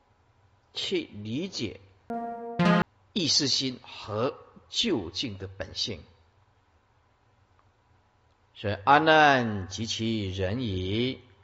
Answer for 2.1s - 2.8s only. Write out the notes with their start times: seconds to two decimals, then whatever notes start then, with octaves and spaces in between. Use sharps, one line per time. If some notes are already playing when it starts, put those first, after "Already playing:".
Already playing: A#3
2.59 F3
2.65 G#3